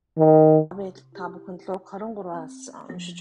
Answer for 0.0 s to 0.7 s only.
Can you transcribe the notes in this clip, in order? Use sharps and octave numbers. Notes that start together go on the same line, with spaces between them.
D#3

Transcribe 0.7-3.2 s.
би та бүхэнд Луг 23-аас уншиж